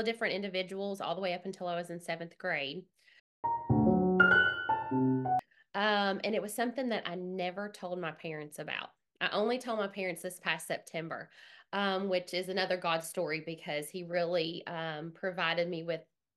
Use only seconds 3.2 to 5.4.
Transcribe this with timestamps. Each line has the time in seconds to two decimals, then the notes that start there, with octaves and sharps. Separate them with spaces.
3.44 A#5
3.70 D2
3.86 F#3
4.20 F6
4.31 F#6
4.69 A5
4.91 C3
5.25 F#5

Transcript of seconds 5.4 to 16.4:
Um, and it was something that I never told my parents about. I only told my parents this past September, um, which is another God story because He really um, provided me with